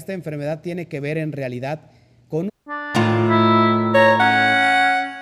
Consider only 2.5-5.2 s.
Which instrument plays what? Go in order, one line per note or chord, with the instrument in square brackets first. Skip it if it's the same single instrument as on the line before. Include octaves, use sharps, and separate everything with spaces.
[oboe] D4
[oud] A2 D#3 F4
[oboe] E4
[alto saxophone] C#5 [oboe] A#5
[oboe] C#4 [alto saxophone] F#5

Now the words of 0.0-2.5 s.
esta enfermedad tiene que ver en realidad con